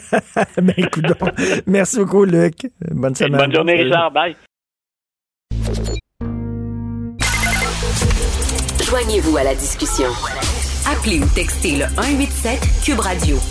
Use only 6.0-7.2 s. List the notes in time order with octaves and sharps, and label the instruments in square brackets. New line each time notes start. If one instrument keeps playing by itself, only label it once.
[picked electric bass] D#1 G#1 [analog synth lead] A#3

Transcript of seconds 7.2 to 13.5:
Joignez-vous à la discussion. Appelez ou textez le 187 Cube Radio